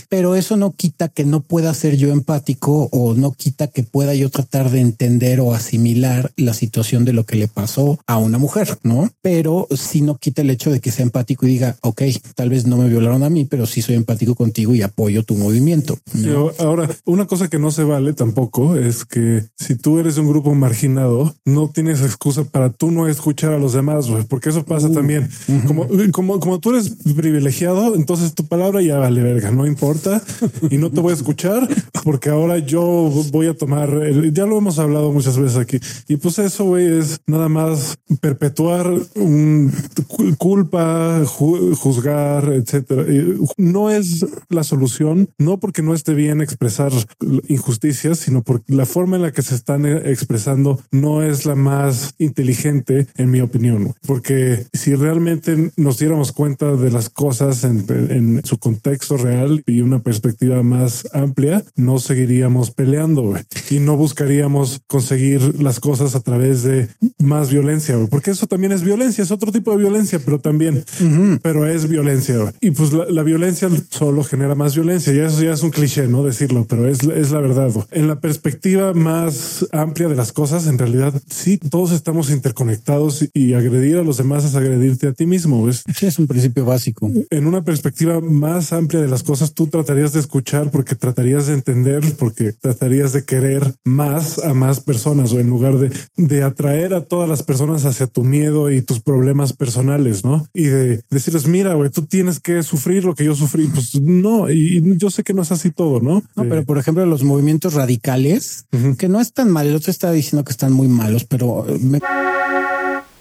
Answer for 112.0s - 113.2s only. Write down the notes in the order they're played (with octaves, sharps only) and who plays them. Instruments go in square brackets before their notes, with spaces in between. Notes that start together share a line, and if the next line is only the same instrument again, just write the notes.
[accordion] C#4 F#4